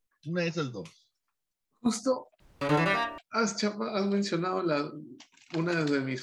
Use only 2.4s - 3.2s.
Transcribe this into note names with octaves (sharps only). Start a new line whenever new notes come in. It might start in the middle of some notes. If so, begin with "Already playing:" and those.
C#3
D3
E3
G3
A#3